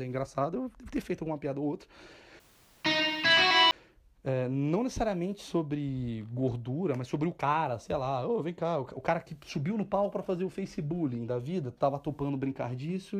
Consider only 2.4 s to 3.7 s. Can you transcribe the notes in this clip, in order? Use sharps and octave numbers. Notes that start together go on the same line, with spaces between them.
D#4
E4
F#4
E4